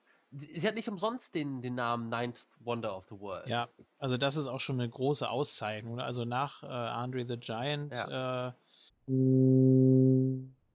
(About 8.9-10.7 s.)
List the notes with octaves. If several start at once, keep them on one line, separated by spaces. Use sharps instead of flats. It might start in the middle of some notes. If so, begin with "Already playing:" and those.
C3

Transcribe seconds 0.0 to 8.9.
sie hat nicht umsonst den, den Namen Ninth Wonder of the World. Ja, also das ist auch schon eine große Auszeichnung. Also nach äh, Andre the Giant äh,